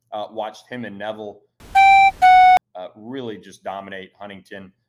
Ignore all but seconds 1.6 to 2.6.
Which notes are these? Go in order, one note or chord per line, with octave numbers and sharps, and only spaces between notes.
G5
F#5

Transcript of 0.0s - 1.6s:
Uh, watched him and Neville